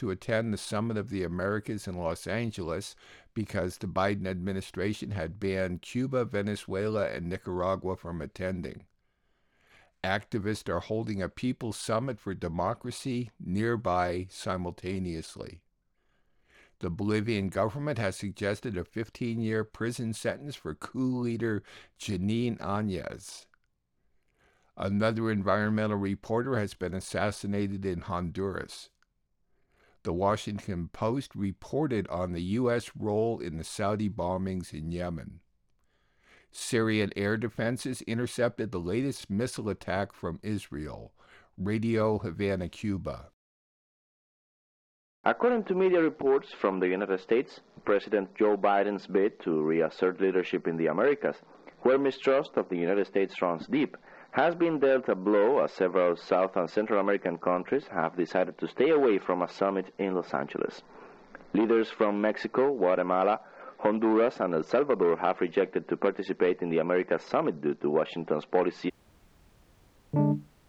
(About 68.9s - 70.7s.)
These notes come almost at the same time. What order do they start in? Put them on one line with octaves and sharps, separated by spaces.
D3 D4 G#3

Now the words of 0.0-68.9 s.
to attend the Summit of the Americas in Los Angeles because the Biden administration had banned Cuba, Venezuela, and Nicaragua from attending. Activists are holding a People's Summit for Democracy nearby simultaneously. The Bolivian government has suggested a 15 year prison sentence for coup leader Jeanine Áñez. Another environmental reporter has been assassinated in Honduras. The Washington Post reported on the U.S. role in the Saudi bombings in Yemen. Syrian air defenses intercepted the latest missile attack from Israel. Radio Havana, Cuba. According to media reports from the United States, President Joe Biden's bid to reassert leadership in the Americas, where mistrust of the United States runs deep, has been dealt a blow as several South and Central American countries have decided to stay away from a summit in Los Angeles. Leaders from Mexico, Guatemala, Honduras, and El Salvador have rejected to participate in the Americas Summit due to Washington's policy